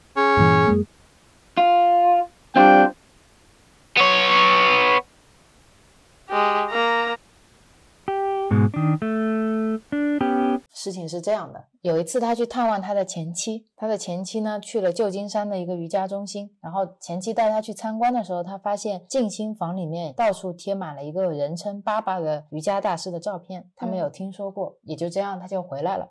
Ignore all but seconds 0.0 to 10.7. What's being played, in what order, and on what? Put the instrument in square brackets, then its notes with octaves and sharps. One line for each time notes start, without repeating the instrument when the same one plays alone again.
[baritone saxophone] C#4 [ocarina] G#4
[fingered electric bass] G2 A#2 E3
F#2 G#3 A#3
[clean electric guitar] F4
[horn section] G3 D4 G5 [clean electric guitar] C4 F4 C5
[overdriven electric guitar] B3 C#5
[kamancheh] G#3 G4
A#3 A#5
[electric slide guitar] G4
G#2 B2 G#3
D#3 D4
A3
D4
B3 C#4 G4